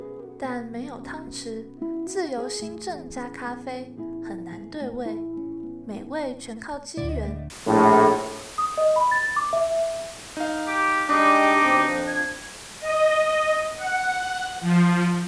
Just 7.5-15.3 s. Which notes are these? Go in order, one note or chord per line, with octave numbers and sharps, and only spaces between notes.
A#1 A2
D#6
D#5
B5
A6
D6
E5
D#4 F5
G4
G3 G#3 D4 D#4 G4 D6
D#2 B2 C4
F2 F3
G#6
D#5
F#5
F3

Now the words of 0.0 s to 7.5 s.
但没有汤匙，自由心证加咖啡很难对味，美味全靠机缘，